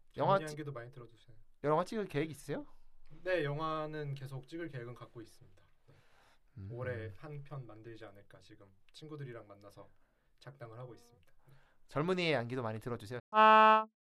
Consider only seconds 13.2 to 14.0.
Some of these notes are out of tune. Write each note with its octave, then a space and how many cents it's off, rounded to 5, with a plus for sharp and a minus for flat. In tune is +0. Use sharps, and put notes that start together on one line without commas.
A3 -20